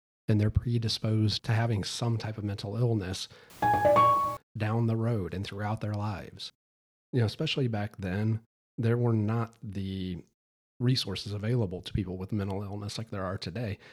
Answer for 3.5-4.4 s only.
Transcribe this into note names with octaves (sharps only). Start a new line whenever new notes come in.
G#5
G#5
D5
C#6